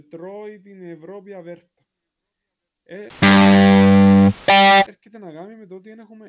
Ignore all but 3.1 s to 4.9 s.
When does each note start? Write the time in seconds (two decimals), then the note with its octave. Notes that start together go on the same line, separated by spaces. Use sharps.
3.23 G2
4.49 D5 G5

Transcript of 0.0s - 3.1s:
τρώει την Ευρώπη αβέρτα. Ε,